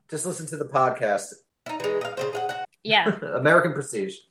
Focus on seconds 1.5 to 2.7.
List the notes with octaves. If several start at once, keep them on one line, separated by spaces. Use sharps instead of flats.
D#4 E4
E3 G#3
D#5 F5
C#3 F#3 C5
G#4 F5 F#5
F#4 F#5